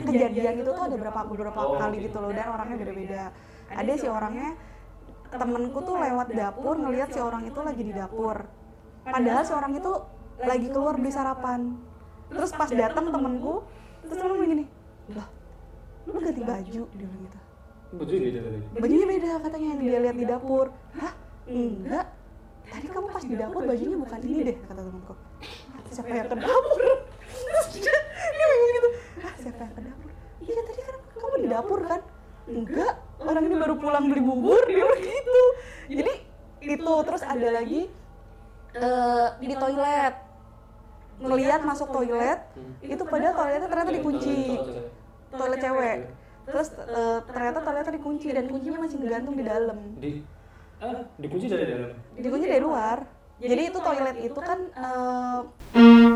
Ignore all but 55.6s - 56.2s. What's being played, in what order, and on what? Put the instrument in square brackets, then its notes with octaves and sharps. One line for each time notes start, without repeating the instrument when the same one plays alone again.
[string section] A#3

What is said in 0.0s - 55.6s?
kejadian itu tuh ada berapa beberapa Oh, kali oke. gitu loh dan orangnya beda-beda. Ada si orangnya temenku tuh lewat dapur ngelihat si orang itu lagi di dapur. Padahal si orang itu lagi keluar beli sarapan. Terus pas datang temenku, terus temen bilang gini, lah, lu ganti baju, dia bilang gitu. Baju beda tadi. Bajunya beda katanya yang dia lihat di dapur. Hah? Enggak. Tadi kamu pas di dapur bajunya bukan ini deh kata temanku. Siapa yang ke dapur? Terus dia, dia bingung gitu. Hah, siapa yang ke dapur? Iya tadi kan kamu di dapur kan? Enggak. Orang ini baru pulang beli bubur dia gitu. Jadi itu terus ada lagi eh, di toilet ngelihat masuk toilet itu padahal toiletnya ternyata dikunci toilet cewek terus eh, ternyata toiletnya dikunci dan kuncinya masih gantung di dalam. Di eh dikunci dari dalam. dikunci dari luar. Jadi itu toilet itu kan eh,